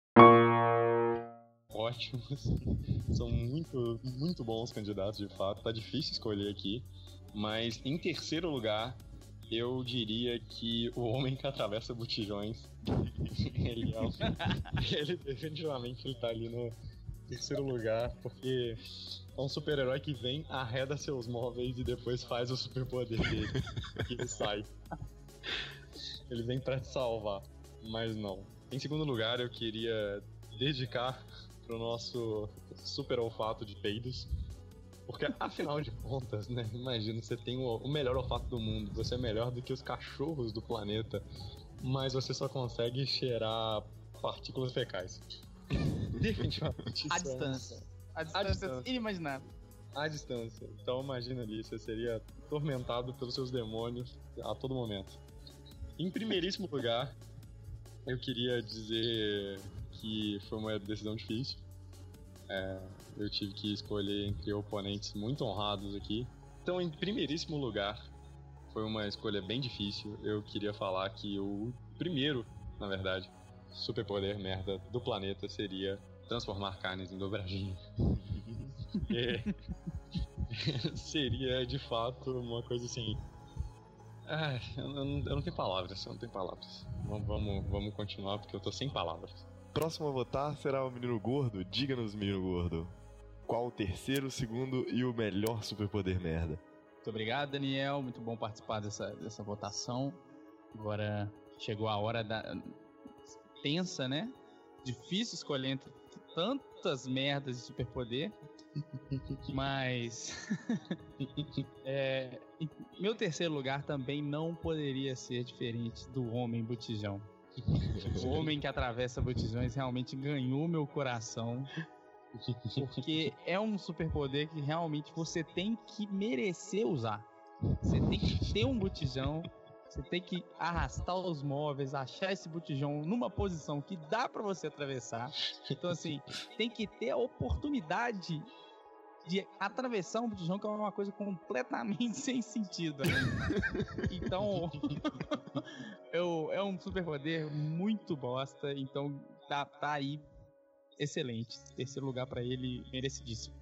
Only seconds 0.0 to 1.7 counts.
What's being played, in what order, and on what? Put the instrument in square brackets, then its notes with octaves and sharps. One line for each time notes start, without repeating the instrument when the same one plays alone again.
[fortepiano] A#2 C#6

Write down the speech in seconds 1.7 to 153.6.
ótimos. são muito, muito bons candidatos, de fato. Tá difícil escolher aqui. Mas em terceiro lugar, eu diria que o homem que atravessa botijões. ele é um... Ele definitivamente ele tá ali no terceiro lugar, porque é um super-herói que vem, arreda seus móveis e depois faz o superpoder dele. e ele sai. Ele vem pra te salvar, mas não. Em segundo lugar, eu queria dedicar pro nosso super olfato de peidos. Porque, afinal de contas, né? Imagina, você tem o, melhor olfato do mundo, você é melhor do que os cachorros do planeta, mas você só consegue cheirar partículas fecais. Definitivamente. A é distância. A distância distância. inimaginável. à distância. Então imagina ali, você seria atormentado pelos seus demônios a todo momento. Em primeiríssimo lugar, eu queria dizer que foi uma decisão difícil. É, eu tive que escolher entre oponentes muito honrados aqui. Então, em primeiríssimo lugar, foi uma escolha bem difícil. Eu queria falar que o primeiro, na verdade, superpoder merda do planeta seria transformar carnes em dobradinho. é, seria de fato uma coisa assim. Ah, eu, não, eu não tenho palavras, eu não tenho palavras. Vamos, vamos, vamos continuar porque eu tô sem palavras. Próximo a votar será o menino gordo. Diga-nos, menino gordo. Qual o terceiro, o segundo e o melhor superpoder merda? Muito obrigado, Daniel. Muito bom participar dessa, dessa votação. Agora chegou a hora da. tensa, né? Difícil escolher entre tantas merdas de superpoder. Mas. é, meu terceiro lugar também não poderia ser diferente do Homem Botijão. O homem que atravessa botijões realmente ganhou meu coração. Porque é um superpoder que realmente você tem que merecer usar. Você tem que ter um botijão, você tem que arrastar os móveis, achar esse botijão numa posição que dá para você atravessar. Então, assim, tem que ter a oportunidade de atravessar um botijão que é uma coisa completamente sem sentido. Né? Então, eu, é um superpoder muito bosta. Então, tá, tá aí excelente. Terceiro lugar para ele, merecidíssimo.